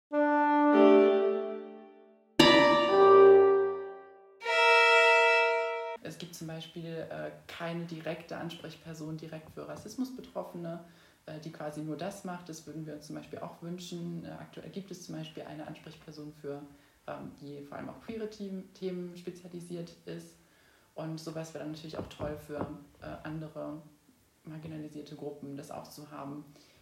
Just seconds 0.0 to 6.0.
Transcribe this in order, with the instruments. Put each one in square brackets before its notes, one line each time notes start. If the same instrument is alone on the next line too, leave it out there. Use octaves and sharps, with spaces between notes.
[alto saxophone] D4
[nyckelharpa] A3 G4
[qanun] D5 A#5 B5
[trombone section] F#2 G4
[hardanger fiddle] A#4 E5